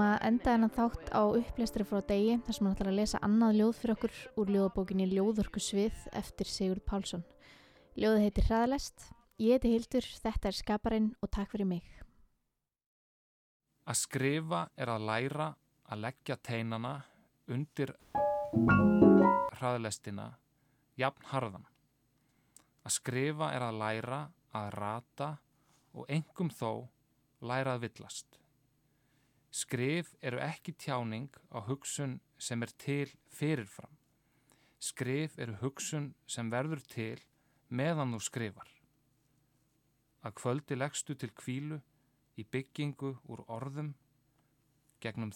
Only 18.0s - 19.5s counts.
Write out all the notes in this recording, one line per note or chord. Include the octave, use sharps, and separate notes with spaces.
D5 G#5
A#2 E4
G1 C#6 F6 E7
F3 G#3
G3 C#4 E4 F#4 G#4
C#5 A#5 B5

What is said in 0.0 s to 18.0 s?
að enda hennan þátt á upplæstri frá degi þar sem hann ætlar að lesa annað ljóð fyrir okkur úr ljóðabókinni Ljóðorku svið eftir Sigurd Pálsson. Ljóðið heitir Hraðalest. Ég heiti Hildur, þetta er Skaparinn og takk fyrir mig. Að skrifa er að læra að leggja teinana undir